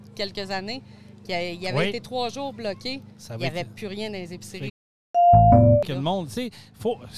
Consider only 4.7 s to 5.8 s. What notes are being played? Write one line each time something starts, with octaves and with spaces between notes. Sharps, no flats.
F5
A1
F1 A2 B3 D5